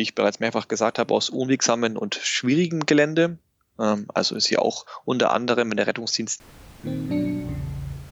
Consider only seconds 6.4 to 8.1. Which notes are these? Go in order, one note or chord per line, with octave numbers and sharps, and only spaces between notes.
A#2 D#3 C4
G2 B2 F#3 D4 C#7
A#1 E2 C#3